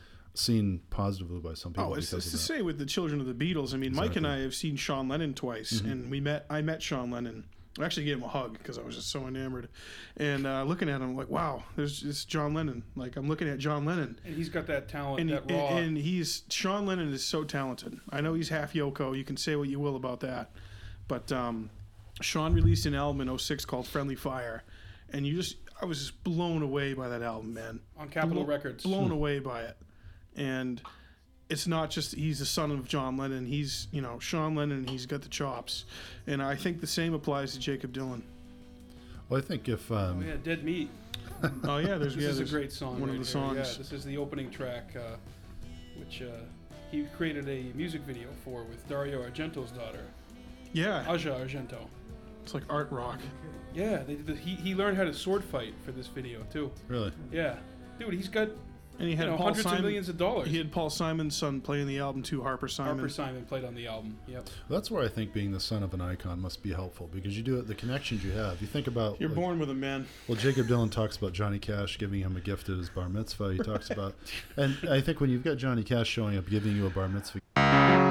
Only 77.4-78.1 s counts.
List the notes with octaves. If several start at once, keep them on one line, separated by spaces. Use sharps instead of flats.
C#2
C#3
F#3